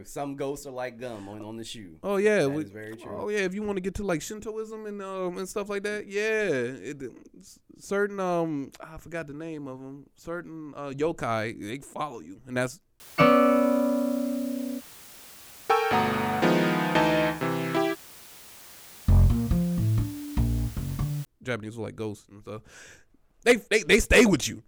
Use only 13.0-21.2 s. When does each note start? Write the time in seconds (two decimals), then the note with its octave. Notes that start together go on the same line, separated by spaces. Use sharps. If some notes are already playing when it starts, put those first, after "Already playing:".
13.18 B3 C#4 D5 E6 C#7
15.70 A4 A#4 G5 G#5 C#6 E6
15.91 G1 B2 A3 F#5 A#5 D#6
16.42 D#3 F3 G#3 B3 D#4 E4
16.95 D2 E3 D#4 B4 D#5 A5
17.41 C3 E3
17.75 E4 G4
19.08 F1
19.30 A#2
19.51 F3
19.77 A2
19.98 D4
20.37 A#1
20.77 F#1
20.99 D3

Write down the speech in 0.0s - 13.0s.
Some ghosts are like gum on, on the shoe. Oh yeah, That we- is very true. Oh yeah, if you want to get to like Shintoism and um and stuff like that, yeah, it, certain um I forgot the name of them. Certain uh, yokai they follow you, and that's